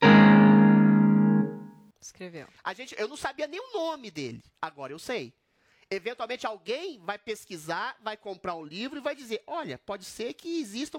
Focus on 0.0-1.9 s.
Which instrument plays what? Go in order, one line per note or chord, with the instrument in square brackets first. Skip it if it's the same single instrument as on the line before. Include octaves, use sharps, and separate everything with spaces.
[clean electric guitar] D#3 G#3 A#3 C#4 A#4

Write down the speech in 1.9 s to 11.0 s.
Escreveu. A gente, eu não sabia nem o nome dele. Agora eu sei. Eventualmente alguém vai pesquisar, vai comprar o livro e vai dizer: olha, pode ser que exista